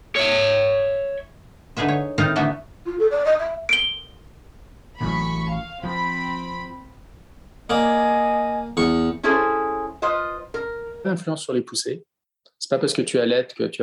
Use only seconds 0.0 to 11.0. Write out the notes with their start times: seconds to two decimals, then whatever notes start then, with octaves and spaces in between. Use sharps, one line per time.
0.16 C#5 E5
1.77 D3 D#4 G#4 B4 E5
1.88 C#5
2.18 A2 D#3 C4 D#4 F4 A#5
2.36 D3 E3 A3 B3 F#4 E5
2.86 F4
2.99 A4
3.11 D5
3.25 D#5
3.40 E5
3.69 D7 G7
5.01 A1 E3 F#3 B5 C#6
5.51 F5
5.84 F3 C4 B5
7.70 A#3 D5 D#5 G#5
8.77 E2 C#6
9.23 C#4 E4 G#4 A4 C5
10.02 F4 B4 C5 D#5
10.54 A#4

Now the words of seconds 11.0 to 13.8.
d'influence sur les poussées. C'est pas parce que tu allaites que tu